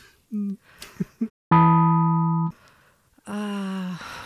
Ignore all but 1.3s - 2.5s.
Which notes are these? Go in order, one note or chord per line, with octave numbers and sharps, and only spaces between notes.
E3 A5 B5 D#6